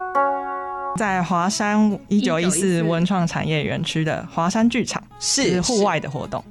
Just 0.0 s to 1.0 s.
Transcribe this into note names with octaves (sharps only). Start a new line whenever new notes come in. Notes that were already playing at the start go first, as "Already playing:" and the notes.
Already playing: F#4
C#4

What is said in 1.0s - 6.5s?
在华山一九一四文创产业园区的华山剧场，是户外的活动。